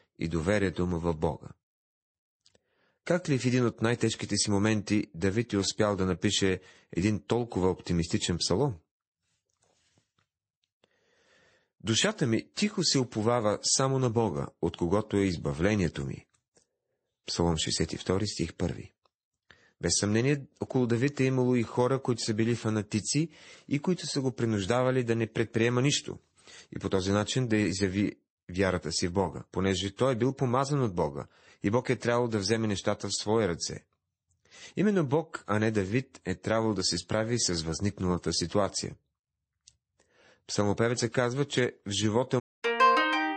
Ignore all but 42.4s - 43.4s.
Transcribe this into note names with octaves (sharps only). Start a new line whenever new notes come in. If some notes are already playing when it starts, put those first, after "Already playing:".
A#3
C5
D#4
G4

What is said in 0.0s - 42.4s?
и доверието му в Бога. Как ли в един от най-тежките си моменти Давид е успял да напише един толкова оптимистичен псалом? Душата ми тихо се уповава само на Бога, от когото е избавлението ми. Псалом 62, стих 1 Без съмнение, около Давид е имало и хора, които са били фанатици и които са го принуждавали да не предприема нищо и по този начин да изяви вярата си в Бога, понеже той е бил помазан от Бога и Бог е трябвало да вземе нещата в свои ръце. Именно Бог, а не Давид, е трябвало да се справи с възникналата ситуация. Псалмопевеца казва, че в живота